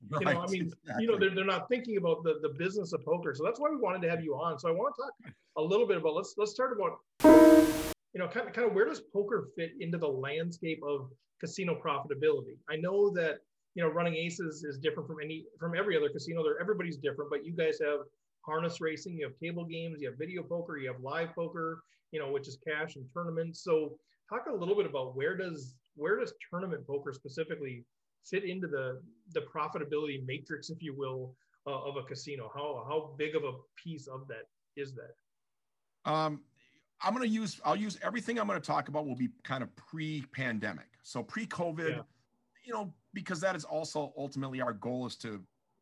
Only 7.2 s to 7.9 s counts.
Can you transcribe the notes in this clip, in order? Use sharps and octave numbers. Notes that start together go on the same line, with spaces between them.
D#4 E4 A#4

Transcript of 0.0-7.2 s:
You know, I mean, exactly. you know, they're, they're not thinking about the, the business of poker. So that's why we wanted to have you on. So I want to talk a little bit about let's let's start about,